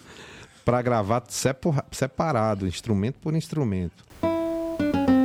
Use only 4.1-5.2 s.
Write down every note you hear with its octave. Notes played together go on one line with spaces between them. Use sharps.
E4
D4
C#4
C4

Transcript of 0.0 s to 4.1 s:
Pra gravar separado, instrumento por instrumento.